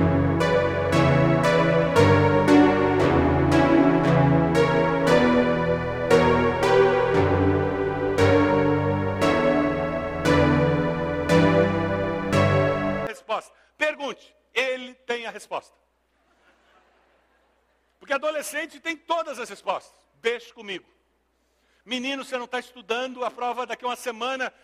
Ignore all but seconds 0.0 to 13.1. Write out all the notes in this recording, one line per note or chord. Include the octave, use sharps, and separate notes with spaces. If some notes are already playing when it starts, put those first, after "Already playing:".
Already playing: F#2 C#3 E3 C#5
B4 D5
E2 C#3 E3 C#5 E5
B4 D5
G2 D3 A#4 C#5
D4 F#4
E2 C#3 E3
C#4 E4
E2 C#3 E3
A#4 C#5
E2 B2 B4 D5
E2 B2 A#4 C#5
G4 B4
F#2 D3
G2 D3 A#4 C#5
E2 D3 C#5 E5
E2 D3 B4 D5
G2 E3 B4 D5
G2 D3 C#5 E5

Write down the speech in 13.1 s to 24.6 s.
resposta. Pergunte, ele tem a resposta. Porque adolescente tem todas as respostas. Deixe comigo. Menino, você não está estudando a prova daqui a uma semana.